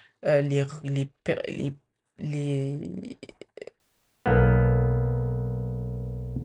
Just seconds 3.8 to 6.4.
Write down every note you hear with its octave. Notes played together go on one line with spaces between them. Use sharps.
B1 A#3 B3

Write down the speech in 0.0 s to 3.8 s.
les les les les